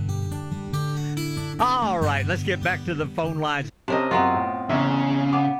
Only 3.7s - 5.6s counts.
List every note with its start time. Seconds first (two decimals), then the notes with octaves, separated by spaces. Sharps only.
3.88 C3 C4 C#4 A#4 D#5 A5
4.11 F#2 C3 B3 C4 F4
4.34 A2
4.69 A1 E2 C#3 E5
5.33 B3 D6